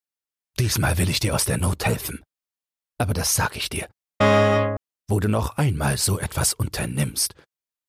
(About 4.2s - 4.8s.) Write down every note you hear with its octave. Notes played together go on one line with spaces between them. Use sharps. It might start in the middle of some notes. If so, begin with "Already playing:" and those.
Already playing: G#2 G#3 C#4 D#5